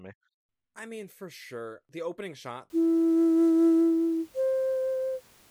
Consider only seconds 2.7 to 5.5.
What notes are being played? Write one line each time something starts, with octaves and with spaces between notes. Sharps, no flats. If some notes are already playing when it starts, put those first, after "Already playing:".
E4
C5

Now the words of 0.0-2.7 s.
of me. I mean, for sure, the opening shot,